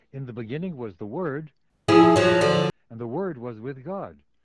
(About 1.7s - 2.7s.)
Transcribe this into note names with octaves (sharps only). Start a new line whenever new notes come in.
F3 E4 G#4
F3 F#3
D3 F3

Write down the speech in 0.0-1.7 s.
In the beginning was the Word,